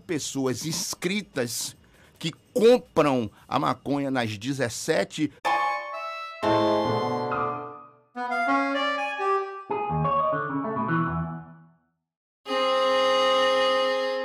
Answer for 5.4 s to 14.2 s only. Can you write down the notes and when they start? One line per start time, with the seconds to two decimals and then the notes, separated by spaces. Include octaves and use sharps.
5.45 D5 G#5 C6 C#6
5.93 E5
6.43 A2 G#3 A3 C4 C6
6.85 B2 D3
7.31 D6 D#6
8.16 B3
8.31 F5
8.47 C#4
8.74 D5
8.98 G#5
9.19 G4
9.71 G#4
9.90 D#2
10.04 C#5
10.20 D#5
10.32 D3
10.50 C#3
10.64 A3
10.76 B2
10.88 E3
11.07 E2
12.47 C4 G#4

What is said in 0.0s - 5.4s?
pessoas inscritas que compram a maconha nas 17